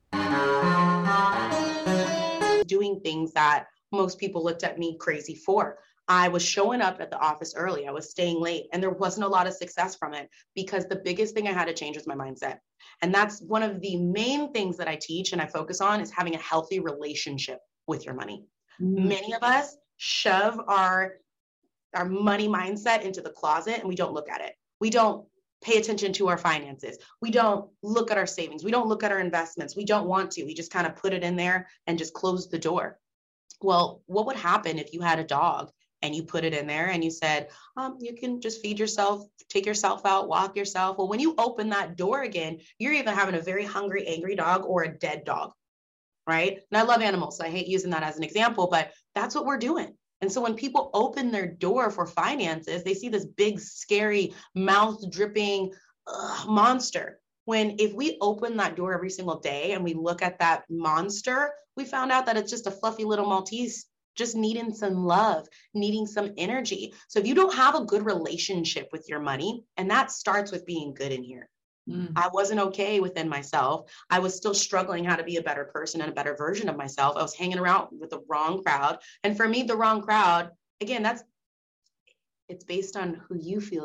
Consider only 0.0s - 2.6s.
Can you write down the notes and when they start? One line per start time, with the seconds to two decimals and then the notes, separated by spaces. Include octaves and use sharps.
0.13 G2
0.30 C#3
0.62 F3
1.05 G3
1.32 A2
1.51 D#4
1.86 F#3
2.04 E4
2.41 G#4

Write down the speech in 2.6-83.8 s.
doing things that most people looked at me crazy for. I was showing up at the office early, I was staying late, and there wasn't a lot of success from it because the biggest thing I had to change was my mindset. And that's one of the main things that I teach and I focus on is having a healthy relationship with your money. Mm-hmm. Many of us shove our our money mindset into the closet and we don't look at it. We don't pay attention to our finances. We don't look at our savings. We don't look at our investments. We don't want to. We just kind of put it in there and just close the door. Well, what would happen if you had a dog and you put it in there and you said, um, you can just feed yourself, take yourself out, walk yourself? Well, when you open that door again, you're even having a very hungry, angry dog or a dead dog, right? And I love animals. So I hate using that as an example, but that's what we're doing. And so when people open their door for finances, they see this big, scary, mouth dripping monster. When if we open that door every single day and we look at that monster, we found out that it's just a fluffy little Maltese just needing some love, needing some energy. So if you don't have a good relationship with your money, and that starts with being good in here, Mm. I wasn't okay within myself. I was still struggling how to be a better person and a better version of myself. I was hanging around with the wrong crowd. And for me, the wrong crowd, again, that's it's based on who you feel